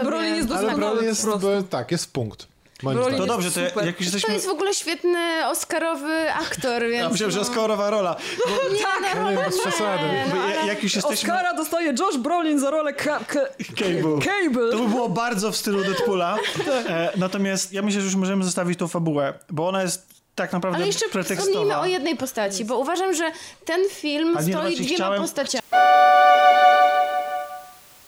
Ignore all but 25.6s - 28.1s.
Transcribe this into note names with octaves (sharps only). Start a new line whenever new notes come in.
D5 F#5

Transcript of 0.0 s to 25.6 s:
Brolin jest Ale Doskonały Brolin po jest, tak, jest punkt. Moim. To jest dobrze, to super. jak już To jesteśmy... jest w ogóle świetny Oscarowy aktor, więc... Ja myślałem, że no. Oscarowa rola. Bo, Nie, no, No nie, rolę bez przesady. no, jak już jesteśmy... Oscara dostaje Josh Brolin za rolę Ka- Ka- Cable. Cable. To by było bardzo w stylu Deadpoola. E, natomiast ja myślę, że już możemy zostawić tą fabułę, bo ona jest tak naprawdę Ale jeszcze pretekstowa. wspomnijmy o jednej postaci, bo uważam, że ten film A nie, stoi dwiema chciałem, postaciami.